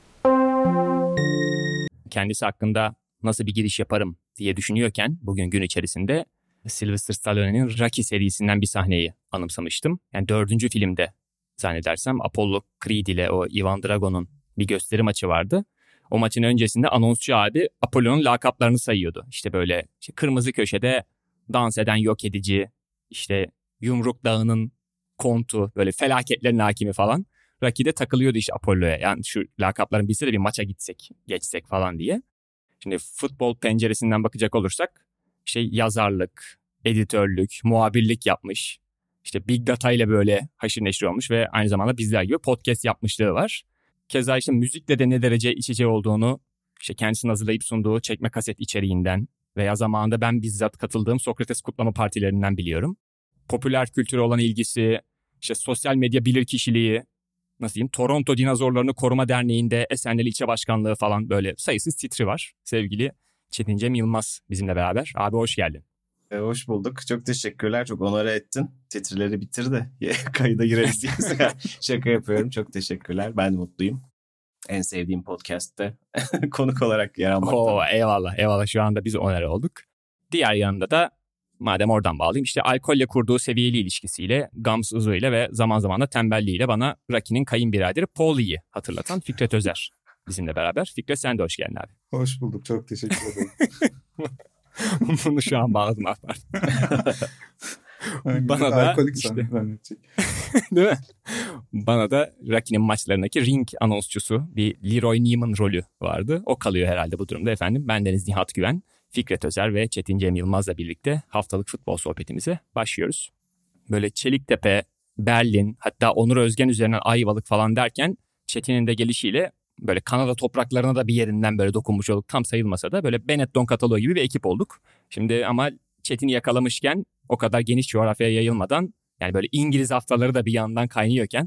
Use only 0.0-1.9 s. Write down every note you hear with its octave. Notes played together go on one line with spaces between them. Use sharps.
C4 C5
F3
D3 A#6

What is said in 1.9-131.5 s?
Kendisi hakkında nasıl bir giriş yaparım diye düşünüyorken bugün gün içerisinde Sylvester Stallone'nin Rocky serisinden bir sahneyi anımsamıştım. Yani dördüncü filmde zannedersem Apollo Creed ile o Ivan Drago'nun bir gösteri maçı vardı. O maçın öncesinde anonsçu abi Apollo'nun lakaplarını sayıyordu. İşte böyle işte kırmızı köşede dans eden yok edici, işte Yumruk Dağı'nın kontu, böyle felaketlerin hakimi falan. Rocky'de takılıyordu işte Apollo'ya. Yani şu lakapların bilse de bir maça gitsek, geçsek falan diye. Şimdi futbol penceresinden bakacak olursak işte yazarlık, editörlük, muhabirlik yapmış. İşte Big Data ile böyle haşır neşir olmuş ve aynı zamanda bizler gibi podcast yapmışlığı var. Keza işte müzikle de ne derece iç içe olduğunu işte kendisinin hazırlayıp sunduğu çekme kaset içeriğinden veya zamanında ben bizzat katıldığım Sokrates kutlama partilerinden biliyorum. Popüler kültüre olan ilgisi, işte sosyal medya bilirkişiliği, nasıl diyeyim Toronto Dinozorlarını Koruma Derneği'nde Esenler İlçe Başkanlığı falan böyle sayısız titri var. Sevgili Çetin Cem Yılmaz bizimle beraber. Abi hoş geldin. E, hoş bulduk. Çok teşekkürler. Çok onore ettin. Titrileri bitir de kayıda gireriz diye. Şaka yapıyorum. Çok teşekkürler. Ben mutluyum en sevdiğim podcast'te konuk olarak yer almaktan. Oo, eyvallah eyvallah şu anda biz oner olduk. Diğer yanında da madem oradan bağlayayım işte alkolle kurduğu seviyeli ilişkisiyle, gamsızlığıyla ve zaman zaman da tembelliğiyle bana Rocky'nin kayınbiraderi Paulie'yi hatırlatan Fikret Özer bizimle beraber. Fikret sen de hoş geldin abi. Hoş bulduk çok teşekkür ederim. Bunu şu an bağladım abi. Bana da işte, değil mi? Bana da Rocky'nin maçlarındaki ring anonsçusu bir Leroy Neiman rolü vardı. O kalıyor herhalde bu durumda efendim. Ben Deniz Nihat Güven, Fikret Özer ve Çetin Cem Yılmaz'la birlikte haftalık futbol sohbetimize başlıyoruz. Böyle Çeliktepe, Berlin hatta Onur Özgen üzerinden Ayvalık falan derken Çetin'in de gelişiyle böyle Kanada topraklarına da bir yerinden böyle dokunmuş olduk. Tam sayılmasa da böyle Benetton kataloğu gibi bir ekip olduk. Şimdi ama Çetin'i yakalamışken o kadar geniş coğrafyaya yayılmadan yani böyle İngiliz haftaları da bir yandan kaynıyorken